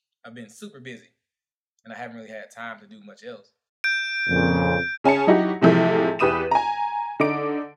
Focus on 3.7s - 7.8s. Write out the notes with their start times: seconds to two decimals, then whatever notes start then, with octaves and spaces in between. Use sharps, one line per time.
3.84 G6 D7
4.29 F2 A#2 C#3
5.04 C#3 C#4 G#5 A5 C#7
5.27 F#3 D#4 E4 F#4 G4
5.61 A2 C3 E3 F3 G#3 A3
6.19 E2 G4 B4 D#6 D#7 E7
6.51 G#5 A#5
7.20 D3 D#4 D6 D7